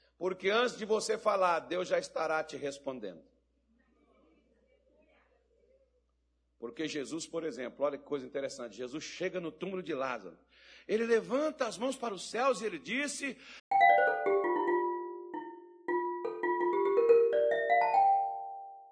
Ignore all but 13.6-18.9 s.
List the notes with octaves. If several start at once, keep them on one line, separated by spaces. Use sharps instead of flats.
G5
F5
D5
C5
A4
G4
F4
E4
F4
E4
F4
A4
F4
F4
G4
G4
A#4
A#4
D5
E5
F5
A5
G5